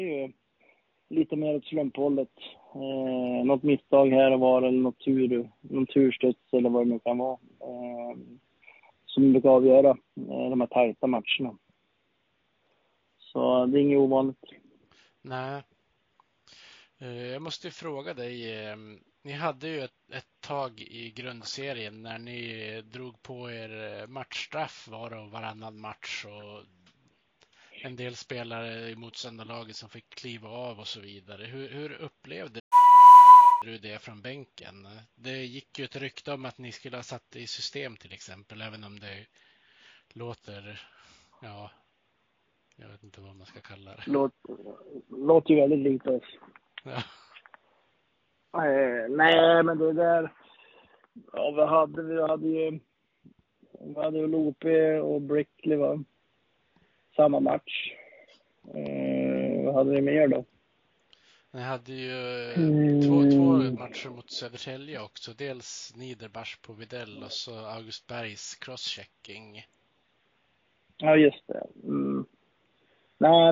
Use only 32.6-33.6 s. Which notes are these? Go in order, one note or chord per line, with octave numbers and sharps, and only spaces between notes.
B5